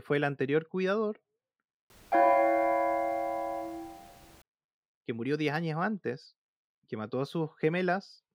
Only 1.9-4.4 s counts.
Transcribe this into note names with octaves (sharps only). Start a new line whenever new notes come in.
E4 C#5 F5 G5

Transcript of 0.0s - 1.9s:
fue el anterior cuidador,